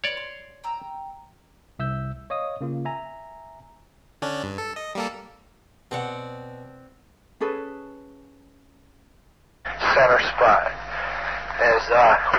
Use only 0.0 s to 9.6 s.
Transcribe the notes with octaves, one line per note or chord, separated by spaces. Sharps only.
F4 G4 B4 C#5 D5
C6
G5 A#5 E6
C2 E5 E6 G6
C#5 D#5 F5 D#6
C#3 A#3 F4
E5 G#5 A#5
D3 C#4 D4
G2
A4
D#5
G3 A#3 A4
B2 C4 D5 F#5
C#4 G#4 A4 B4